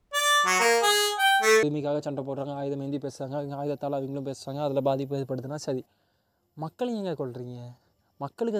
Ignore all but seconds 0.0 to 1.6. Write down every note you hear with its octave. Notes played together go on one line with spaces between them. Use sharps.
D5
F#3
A#3
G#4
G5
A3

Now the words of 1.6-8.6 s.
உரிமைக்காக சண்டை போடுறாங்க ஆயுதம் ஏந்தி பேசுகிறாங்க அவங்க ஆயுதத்தால் அவங்களும் பேசுகிறாங்க அதில் பாதிப்பு ஏற்படுதுன்னா சரி. மக்களையும் எங்கே கொள்றீங்க? மக்களுக்கு